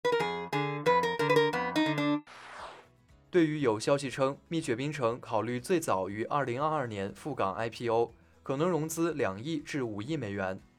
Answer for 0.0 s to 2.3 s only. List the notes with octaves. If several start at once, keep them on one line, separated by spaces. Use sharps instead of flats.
B4
A#4
F2 G#4
D3 G#4
F2 B4
A#4
D3 A#4
B4
A#4
F2 B3
D#4
D3
D4